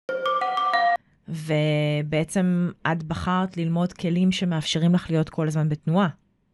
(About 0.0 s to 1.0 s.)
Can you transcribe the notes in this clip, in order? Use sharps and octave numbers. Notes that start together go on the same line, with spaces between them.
C5
D6
F#5
D6
F5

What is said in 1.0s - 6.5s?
ובעצם את בחרת ללמוד כלים שמאפשרים לך להיות כל הזמן בתנועה.